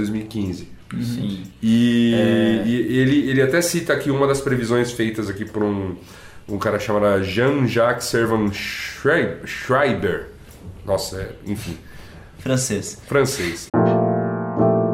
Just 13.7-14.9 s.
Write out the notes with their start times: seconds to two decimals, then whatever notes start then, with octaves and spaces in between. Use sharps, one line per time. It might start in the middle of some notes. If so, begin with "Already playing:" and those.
13.74 A#2 F3 A3 E4 G4
14.57 A#2 F3 A3 E4 G4